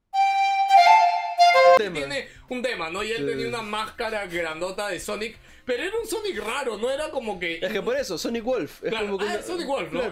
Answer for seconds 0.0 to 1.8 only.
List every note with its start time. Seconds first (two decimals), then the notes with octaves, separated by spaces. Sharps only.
0.14 G5
0.69 G5
0.77 F5
0.86 A5
1.39 F5
1.54 C5